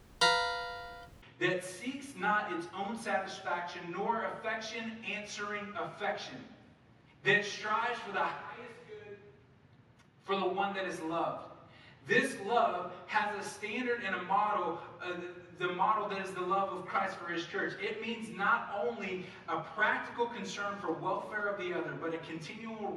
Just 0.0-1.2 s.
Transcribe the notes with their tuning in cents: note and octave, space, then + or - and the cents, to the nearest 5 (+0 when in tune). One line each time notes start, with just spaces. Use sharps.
B4 +0 F5 +0 A#5 +0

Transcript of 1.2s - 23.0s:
that seeks not its own satisfaction, nor affection answering affection, that strives for the highest good for the one that is loved. This love has a standard and a model, uh, the model that is the love of Christ for his church. It means not only a practical concern for welfare of the other, but a continual